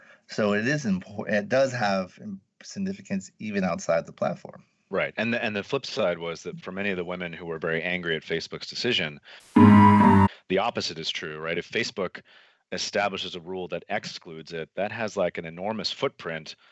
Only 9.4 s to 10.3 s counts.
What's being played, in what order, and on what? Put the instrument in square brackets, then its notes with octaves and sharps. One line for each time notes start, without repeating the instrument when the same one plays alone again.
[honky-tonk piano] G#2 [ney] B5
[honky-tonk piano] G2 [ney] A#5 B5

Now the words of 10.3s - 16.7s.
the opposite is true, right? If Facebook establishes a rule that excludes it, that has like an enormous footprint